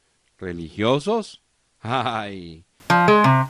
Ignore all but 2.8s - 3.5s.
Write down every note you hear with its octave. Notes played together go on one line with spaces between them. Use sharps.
F3
G#3
C3